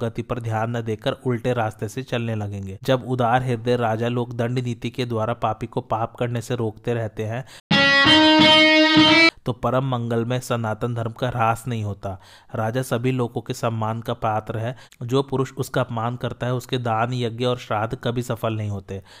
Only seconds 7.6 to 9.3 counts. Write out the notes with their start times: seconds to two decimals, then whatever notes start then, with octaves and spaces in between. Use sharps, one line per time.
7.72 C#4
8.06 D#4
8.41 D#4
8.98 D#4
9.09 E4